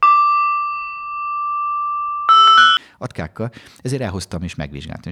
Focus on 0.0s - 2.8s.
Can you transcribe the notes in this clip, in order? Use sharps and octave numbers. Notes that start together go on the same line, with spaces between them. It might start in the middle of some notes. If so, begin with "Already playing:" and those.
D6
E6
E6
F#6